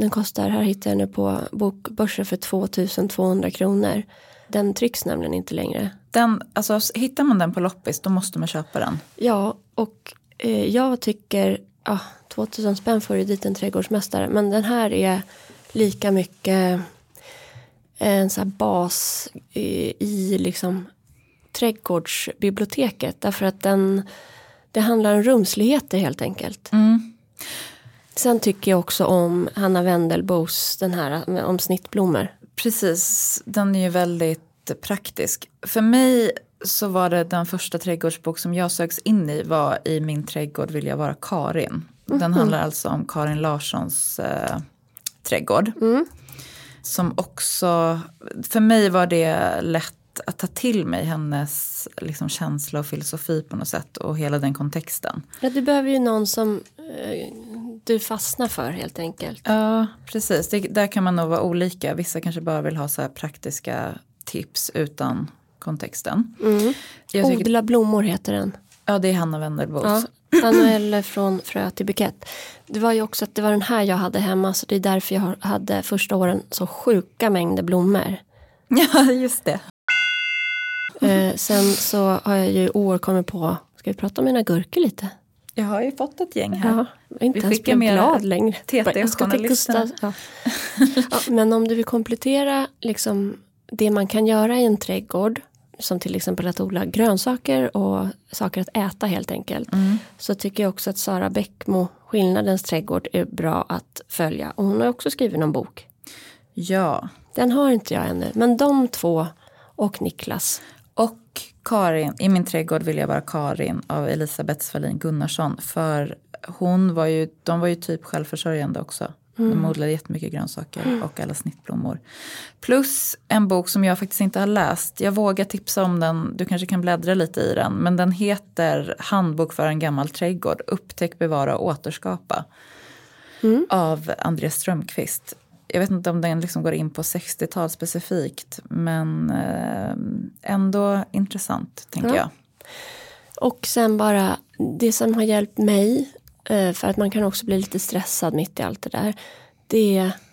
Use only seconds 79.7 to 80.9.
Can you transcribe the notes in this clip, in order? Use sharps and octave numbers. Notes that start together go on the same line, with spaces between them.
F#6 C7 E7 F7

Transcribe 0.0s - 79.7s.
Den kostar, här hittar jag nu på bokbörsen för 2200 kronor. Den trycks nämligen inte längre. Den, alltså, hittar man den på loppis då måste man köpa den. Ja, och eh, jag tycker, ja, 2000 spänn får ju dit en trädgårdsmästare. Men den här är lika mycket en här bas i, i liksom trädgårdsbiblioteket. Därför att den, det handlar om rumsligheter helt enkelt. Sen tycker jag också om Hanna Wendelbos, den här om snittblommor. Precis, den är ju väldigt praktisk. För mig så var det den första trädgårdsbok som jag söks in i var I min trädgård vill jag vara Karin. Den handlar alltså om Karin Larssons eh, trädgård. Som också, för mig var det lätt att ta till mig hennes liksom, känsla och filosofi på något sätt och hela den kontexten. Ja, du behöver ju någon som eh, du fastnar för helt enkelt. Ja, precis. Det, där kan man nog vara olika. Vissa kanske bara vill ha så praktiska tips utan kontexten. Jag tycker, Odla blommor heter den. ja, det är Hanna Wendelbos. Ja, Manuel från frö till bukett. Det var ju också att det var den här jag hade hemma så det är därför jag hade första åren så sjuka mängder blommor. Ja, just det.